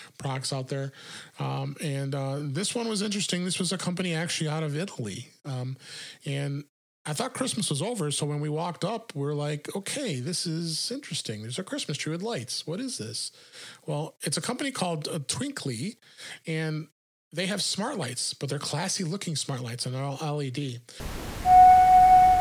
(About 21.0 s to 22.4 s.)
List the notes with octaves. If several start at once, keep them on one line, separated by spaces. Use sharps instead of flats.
F#5